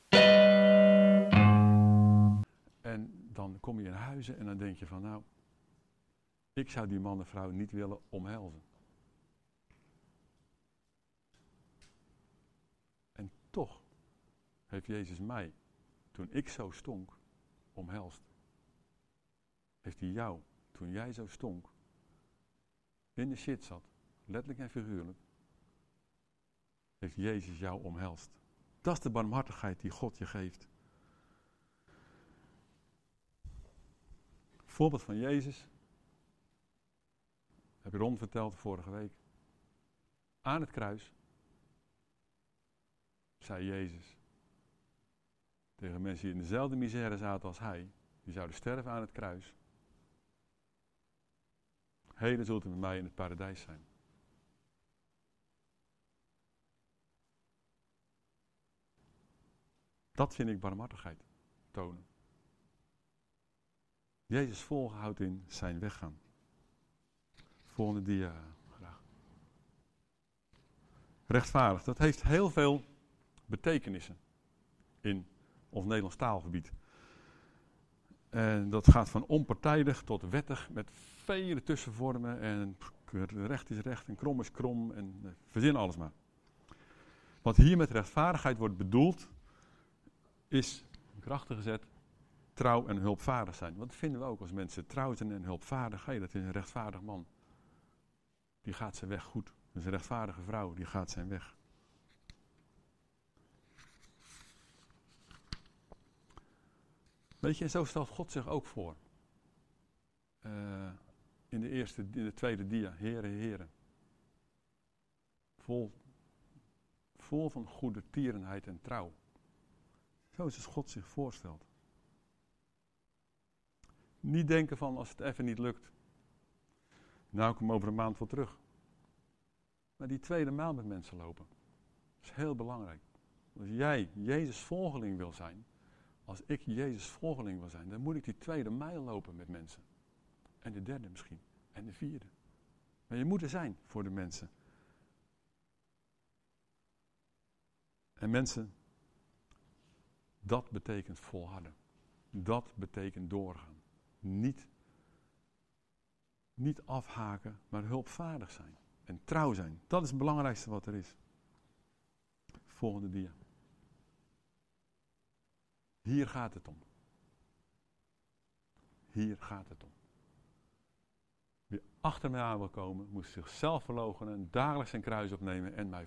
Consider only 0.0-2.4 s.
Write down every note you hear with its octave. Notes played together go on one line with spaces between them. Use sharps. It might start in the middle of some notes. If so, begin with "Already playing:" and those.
G3 B4 D#5
F2 G#2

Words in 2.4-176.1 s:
En dan kom je in huizen en dan denk je van nou, ik zou die man en vrouw niet willen omhelzen. En toch heeft Jezus mij, toen ik zo stonk, omhelst. Heeft hij jou, toen jij zo stonk, in de shit zat, letterlijk en figuurlijk, heeft Jezus jou omhelst. Dat is de barmhartigheid die God je geeft. Voorbeeld van Jezus. Heb je rond verteld vorige week. Aan het kruis zei Jezus tegen mensen die in dezelfde misère zaten als hij. Die zouden sterven aan het kruis. Heden zult u met mij in het paradijs zijn. Dat vind ik barmhartigheid tonen. Jezus volgen houdt in zijn weggaan. Volgende dia graag. Rechtvaardig, dat heeft heel veel betekenissen in ons Nederlands taalgebied. En dat gaat van onpartijdig tot wettig met vele tussenvormen. En recht is recht en krom is krom en eh, verzin alles maar. Wat hier met rechtvaardigheid wordt bedoeld, is krachtig gezet trouw en hulpvaardig zijn. Want dat vinden we ook als mensen trouw zijn en hulpvaardig. Hey, dat is een rechtvaardig man. Die gaat zijn weg goed. Een rechtvaardige vrouw, die gaat zijn weg. Weet je, zo stelt God zich ook voor. Uh, in, de eerste, in de tweede dia, heren, heren. Vol, vol van goede tierenheid en trouw. Zo is God zich voorstelt. Niet denken van als het even niet lukt. Nou, ik kom over een maand wel terug. Maar die tweede maal met mensen lopen. Dat is heel belangrijk. Als jij Jezus volgeling wil zijn, als ik Jezus volgeling wil zijn, dan moet ik die tweede mijl lopen met mensen. En de derde misschien. En de vierde. Maar je moet er zijn voor de mensen. En mensen, dat betekent volharden. Dat betekent doorgaan. Niet, niet afhaken, maar hulpvaardig zijn. En trouw zijn. Dat is het belangrijkste wat er is. Volgende dia. Hier gaat het om. Hier gaat het om. Wie achter mij aan wil komen, moet zichzelf verloochenen, dagelijks zijn kruis opnemen en mij